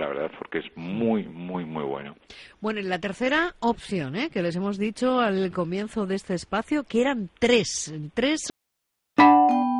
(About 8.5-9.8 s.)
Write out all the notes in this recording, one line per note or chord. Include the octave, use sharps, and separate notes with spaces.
D4 F#5 A5 B5
B3 G5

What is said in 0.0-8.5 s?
la verdad, porque es muy, muy, muy bueno. Bueno, y la tercera opción, ¿eh? que les hemos dicho al comienzo de este espacio, que eran tres, tres